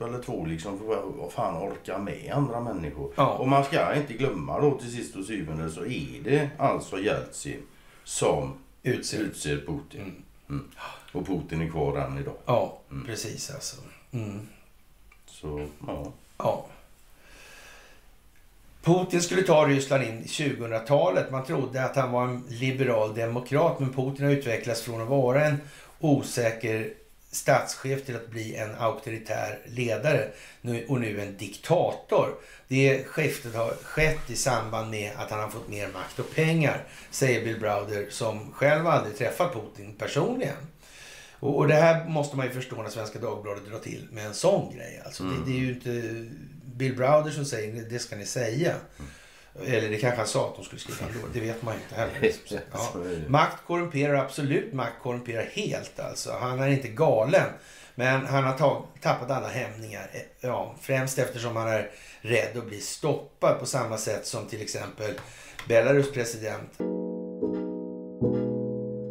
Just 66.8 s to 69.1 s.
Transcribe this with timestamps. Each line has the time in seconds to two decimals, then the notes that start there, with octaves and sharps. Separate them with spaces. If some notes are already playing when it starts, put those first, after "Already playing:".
Already playing: F#3 A#3 D#4 G#4 B4
67.42 F#3 B3 D#4 G#4
68.21 B2 G#3 B3 D#4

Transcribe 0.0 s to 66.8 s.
eller två liksom för att vad fan orka med andra människor. Ja. Och man ska inte glömma då till sist och syvende så är det alltså Jeltsin som Utser. utser Putin. Mm. Mm. Och Putin är kvar än idag. Ja, Mm. precis alltså. Så ja. Ja. Putin skulle ta Ryssland in i 2000-talet. Man trodde att han var en liberal demokrat, men Putin har utvecklats från att vara en osäker statschef till att bli en auktoritär ledare och nu en diktator. Det skiftet har skett i samband med att han har fått mer makt och pengar, säger Bill Browder som själv aldrig träffat Putin personligen. Och, och det här måste man ju förstå när Svenska Dagbladet drar till med en sån grej. Alltså, Mm. det, det är ju inte Bill Browder som säger det, ska ni säga. Eller det kanske han sa att de skulle skriva ändå. Det vet man ju inte heller. Ja. Är det. Makt korrumperar absolut. Makt korrumperar helt alltså. Han är inte galen. Men han har tag- tappat alla hämningar. Eh, Ja, främst eftersom han är rädd att bli stoppad på samma sätt som till exempel Belarus president